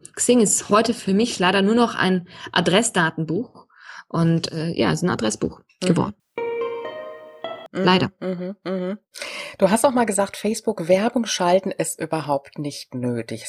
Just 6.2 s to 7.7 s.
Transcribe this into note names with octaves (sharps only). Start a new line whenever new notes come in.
A#4
C5
D#5
E5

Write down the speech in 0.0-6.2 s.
Xing ist heute für mich leider nur noch ein Adressdatenbuch und äh, ja, es ist ein Adressbuch mhm, geworden.